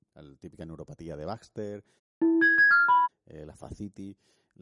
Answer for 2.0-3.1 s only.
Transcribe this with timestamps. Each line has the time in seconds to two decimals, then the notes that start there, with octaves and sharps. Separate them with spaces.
2.22 E4
2.41 G#6
2.58 G#6
2.71 F6
2.88 B5